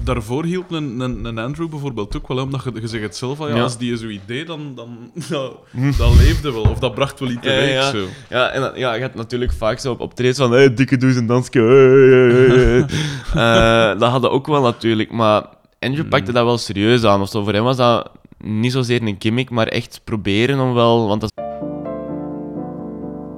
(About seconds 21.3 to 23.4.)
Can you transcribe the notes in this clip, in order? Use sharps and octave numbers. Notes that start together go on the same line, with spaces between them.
D2 D5 F5
D3 F3 B3 D4
D2 C5 E5
D3 F3 B3 D4
D2
D3 F3 B3 D4
D2
D3 F3 B3 D4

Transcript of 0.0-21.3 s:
Daarvoor hielp een, een, een Andrew bijvoorbeeld ook wel, hè, omdat je, je zegt het zelf al, ja, Ja. als die zo idee, dan, dan dat leefde wel, of dat bracht wel iets Ja, teweeg. ja. Zo. Ja, en ja, je hebt natuurlijk vaak zo op optredens van hey, dikke hey, hey, hey, hey. Eh, dat hadden ook wel natuurlijk, maar Andrew pakte dat wel serieus aan. Of zo. Voor hem was dat niet zozeer een gimmick, maar echt proberen om wel, want dat